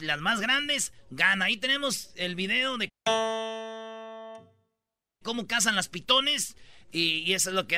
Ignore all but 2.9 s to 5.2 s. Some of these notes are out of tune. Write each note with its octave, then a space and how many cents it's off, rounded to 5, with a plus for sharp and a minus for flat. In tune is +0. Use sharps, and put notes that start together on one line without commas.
A3 +20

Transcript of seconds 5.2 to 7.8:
cómo cazan las pitones. Y, y eso es lo que